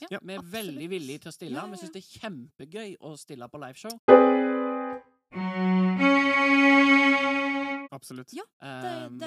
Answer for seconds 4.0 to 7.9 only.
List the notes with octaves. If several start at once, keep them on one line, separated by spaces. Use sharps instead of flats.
C4 G#4 B4 D5
F#3
C#4